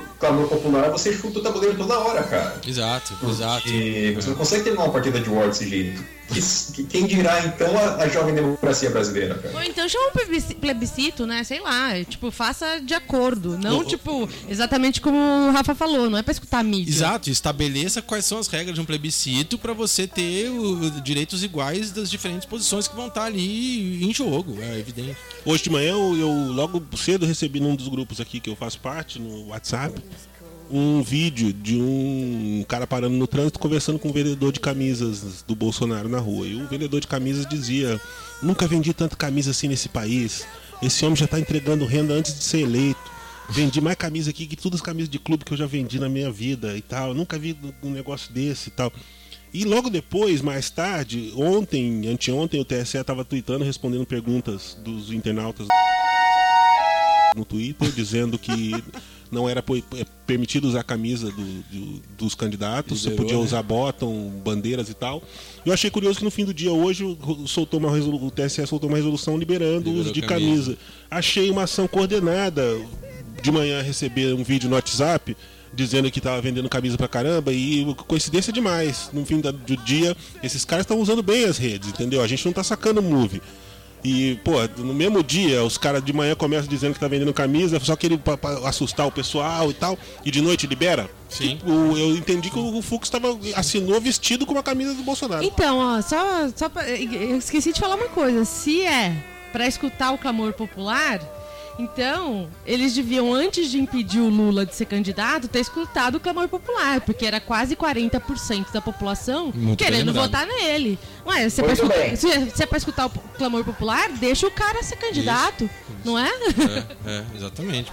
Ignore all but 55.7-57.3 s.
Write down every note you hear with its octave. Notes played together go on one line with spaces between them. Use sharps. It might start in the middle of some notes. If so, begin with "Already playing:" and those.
Already playing: F#5 A#5
F#5 A#5
E5 G#5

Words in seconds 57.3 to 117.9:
no Twitter, dizendo que não era é permitido usar a camisa do- do- dos candidatos, você podia né? usar bottom, bandeiras e tal. Eu achei curioso que no fim do dia hoje o- soltou uma resolu- o TSE soltou uma resolução liberando o uso de camisa. camisa. Achei uma ação coordenada. De manhã receber um vídeo no WhatsApp dizendo que tava vendendo camisa pra caramba e coincidência demais. No fim do dia, esses caras estão usando bem as redes, entendeu? A gente não tá sacando move. E, pô, no mesmo dia, os caras de manhã começam dizendo que tá vendendo camisa, só querem pra, pra assustar o pessoal e tal, e de noite libera. Sim. Tipo, eu entendi que o Fux tava, assinou vestido com uma camisa do Bolsonaro. Então, ó, só, só pra, eu esqueci de falar uma coisa. Se é pra escutar o clamor popular, Então, eles deviam, antes de impedir o Lula de ser candidato, ter escutado o clamor popular, porque era quase 40% da população Muito querendo votar nele. Ué, se é, escutar, se, é- se é pra escutar o clamor popular, deixa o cara ser candidato, não é? É, é, exatamente.